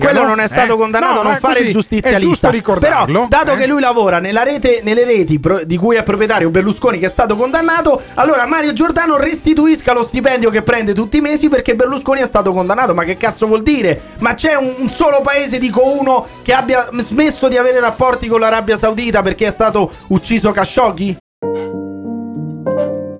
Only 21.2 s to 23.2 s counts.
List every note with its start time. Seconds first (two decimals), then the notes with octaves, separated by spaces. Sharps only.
21.42 G2 A#4
21.73 G2
22.04 A#3
22.36 D#3
22.66 G2 C5
22.77 D5
22.88 C5